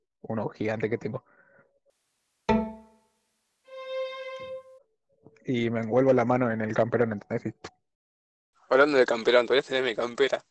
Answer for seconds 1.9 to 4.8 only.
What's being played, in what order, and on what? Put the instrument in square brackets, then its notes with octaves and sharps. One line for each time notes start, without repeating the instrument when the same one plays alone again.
[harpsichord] A3
[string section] C5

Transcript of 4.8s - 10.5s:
Y me envuelvo la mano en el camperón, ¿entendés? Hablando de camperón, todavía tenés mi campera.